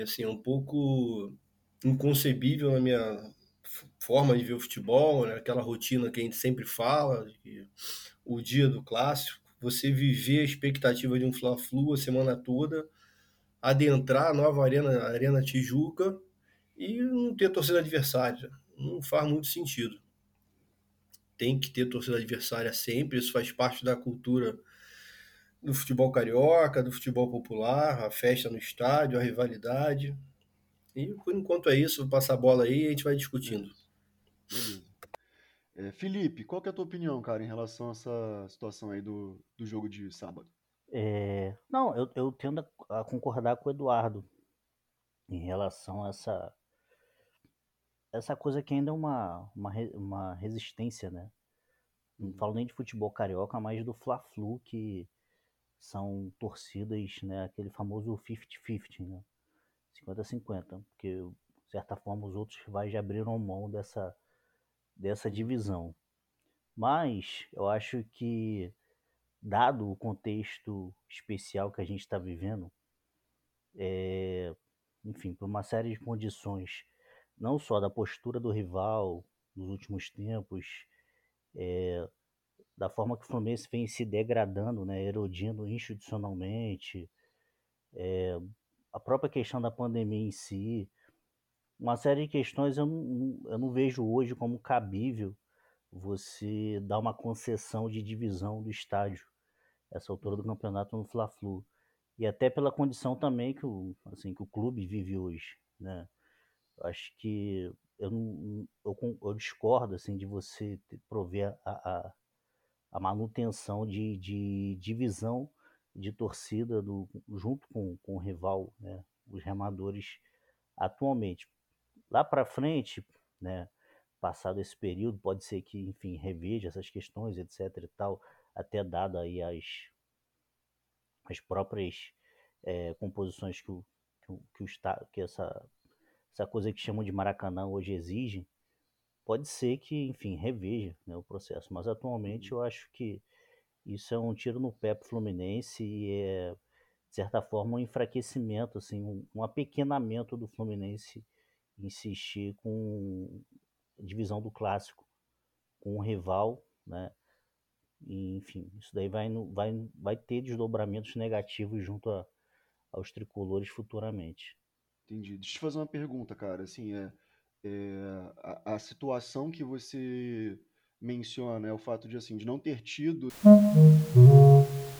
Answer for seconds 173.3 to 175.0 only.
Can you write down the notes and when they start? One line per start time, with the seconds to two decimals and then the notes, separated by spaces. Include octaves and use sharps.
173.45 G#3
173.73 D#3
174.15 B2
174.26 C#3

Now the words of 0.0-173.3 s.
assim, é um pouco inconcebível na minha forma de ver o futebol, né? aquela rotina que a gente sempre fala, o dia do clássico, você viver a expectativa de um Fla-Flu a semana toda, adentrar a nova arena, a Arena Tijuca e não ter torcida adversária. Não faz muito sentido tem que ter torcida adversária sempre, isso faz parte da cultura do futebol carioca, do futebol popular, a festa no estádio, a rivalidade. E por enquanto é isso, vou passar a bola aí e a gente vai discutindo. É, Felipe, qual que é a tua opinião, cara, em relação a essa situação aí do, do jogo de sábado? É, não, eu, eu tendo a, a concordar com o Eduardo em relação a essa essa coisa que ainda é uma, uma, uma resistência, né? Não falo nem de futebol carioca, mas do Fla-Flu, que são torcidas, né? Aquele famoso 50-50, né? 50-50, porque de certa forma os outros rivais já abriram mão dessa, dessa divisão. Mas eu acho que, dado o contexto especial que a gente está vivendo, é, enfim, por uma série de condições não só da postura do rival nos últimos tempos, é, da forma que o Fluminense vem se degradando, né, erodindo institucionalmente, é, a própria questão da pandemia em si, uma série de questões eu não, eu não vejo hoje como cabível você dar uma concessão de divisão do estádio, essa altura do campeonato no Fla-Flu. E até pela condição também que o, assim, que o clube vive hoje, né? Acho que eu, não, eu, eu discordo assim, de você prover a, a, a manutenção de, de divisão de torcida do, junto com, com o rival, né, os remadores atualmente. Lá para frente, né, passado esse período, pode ser que, enfim, reveja essas questões, etc e tal, até dado aí as, as próprias é, composições que o, que, o, que, o, que essa essa coisa que chamam de Maracanã hoje exige, pode ser que, enfim, reveja né, o processo. Mas atualmente uhum. eu acho que isso é um tiro no pé para o Fluminense e é, de certa forma, um enfraquecimento, assim, um, um apequenamento do Fluminense insistir com divisão do clássico com um rival, né? E, enfim, isso daí vai, vai, vai ter desdobramentos negativos junto a, aos tricolores futuramente. Entendi. Deixa eu te fazer uma pergunta, cara. Assim, é, é a, a, situação que você menciona é o fato de assim de não ter tido,